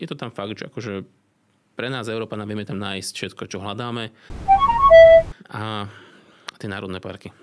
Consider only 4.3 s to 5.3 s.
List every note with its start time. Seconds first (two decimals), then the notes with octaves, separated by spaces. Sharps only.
4.47 G5
4.57 C#6
4.67 A#5
4.78 C#6
4.88 E5